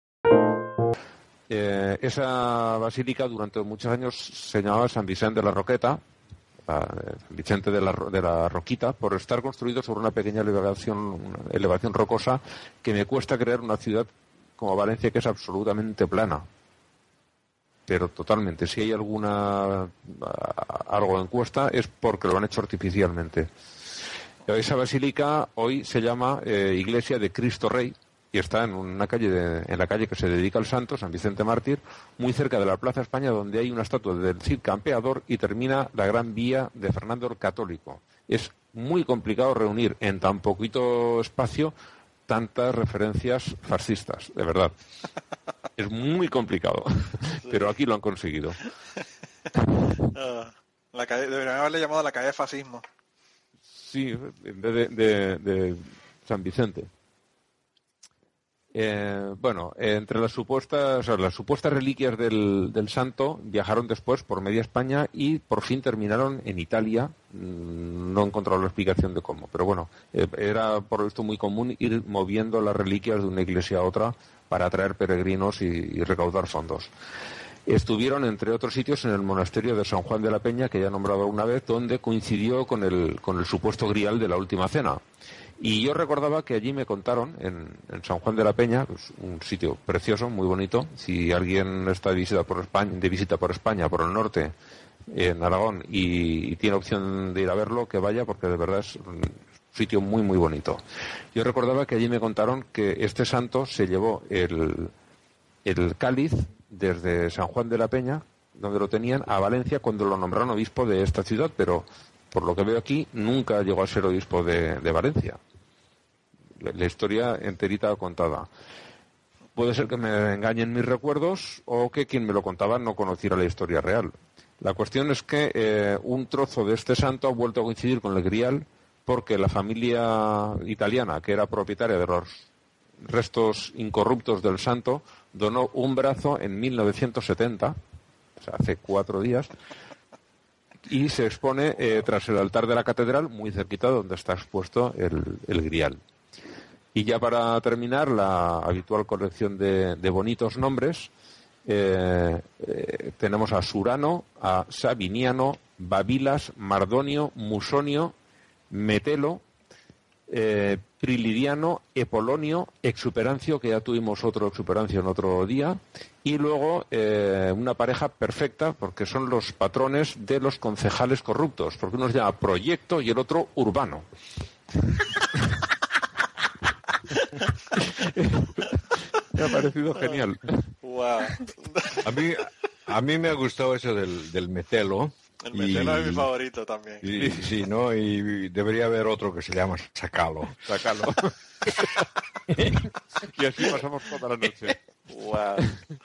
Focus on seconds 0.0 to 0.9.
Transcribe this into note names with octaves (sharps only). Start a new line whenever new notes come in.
A#4
A#2 A3 D#4 C5
A#2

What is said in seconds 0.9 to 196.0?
Eh, esa basílica durante muchos años se llamaba San Vicente de la Roqueta, Vicente de la, de la Roquita, por estar construido sobre una pequeña elevación, una elevación rocosa que me cuesta creer una ciudad como Valencia que es absolutamente plana. Pero totalmente, si hay alguna algo de encuesta es porque lo han hecho artificialmente. Esa basílica hoy se llama eh, Iglesia de Cristo Rey y está en una calle de- en la calle que se dedica al santo, San Vicente Mártir, muy cerca de la Plaza España, donde hay una estatua del Cid Campeador y termina la Gran Vía de Fernando el Católico. Es muy complicado reunir en tan poquito espacio tantas referencias fascistas, de verdad. Es muy complicado, pero aquí lo han conseguido. Ah, la calle, deberían haberle llamado la calle fascismo. Sí, en vez de, de- de San Vicente. Eh, bueno, entre las supuestas, las supuestas reliquias del, del santo viajaron después por media España y por fin terminaron en Italia. Mm, No he encontrado la explicación de cómo, pero bueno, eh, era por visto muy común ir moviendo las reliquias de una iglesia a otra para atraer peregrinos y, y recaudar fondos. Estuvieron, entre otros sitios, en el monasterio de San Juan de la Peña, que ya he nombrado una vez, donde coincidió con el, con el supuesto grial de la última cena. Y yo recordaba que allí me contaron, en, en San Juan de la Peña, pues, un sitio precioso, muy bonito. Si alguien está de visita por España, de visita por España, por el norte, en Aragón, y, y tiene opción de ir a verlo, que vaya, porque de verdad es un sitio muy, muy bonito. Yo recordaba que allí me contaron que este santo se llevó el, el cáliz desde San Juan de la Peña, donde lo tenían, a Valencia cuando lo nombraron obispo de esta ciudad, pero por lo que veo aquí nunca llegó a ser obispo de, Valencia. La, la historia enterita contada. Puede ser que me engañen mis recuerdos o que quien me lo contaba no conociera la historia real. La cuestión es que eh, un trozo de este santo ha vuelto a coincidir con el grial porque la familia italiana, que era propietaria de los restos incorruptos del santo, donó un brazo en 1970, o sea, hace cuatro días, y se expone eh, tras el altar de la catedral, muy cerquita donde está expuesto el, el grial. Y ya para terminar, la habitual colección de, de bonitos nombres, eh, eh, tenemos a Surano, a Sabiniano, Babilas, Mardonio, Musonio, Metelo, eh, Prilidiano, Epolonio, Exuperancio, que ya tuvimos otro Exuperancio en otro día, y luego eh, una pareja perfecta, porque son los patrones de los concejales corruptos, porque uno se llama Proyecto y el otro Urbano. Me ha parecido genial. Wow. A mí, a mí me ha gustado eso del, del metelo. El metelo y- es mi favorito también. y- sí, ¿no? Y debería haber otro que se llama Sacalo. Sácalo. y así pasamos toda la noche. Wow.